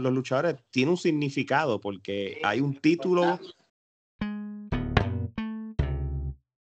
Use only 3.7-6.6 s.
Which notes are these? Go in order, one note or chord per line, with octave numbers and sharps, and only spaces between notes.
G#3
D1 D#2 B3
F#2 A#2 B3
A3
C#2 C3